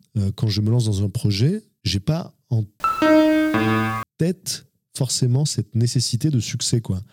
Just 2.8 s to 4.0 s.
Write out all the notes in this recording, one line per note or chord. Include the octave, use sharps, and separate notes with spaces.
E6
D#4
A2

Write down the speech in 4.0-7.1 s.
tête forcément cette nécessité de succès quoi.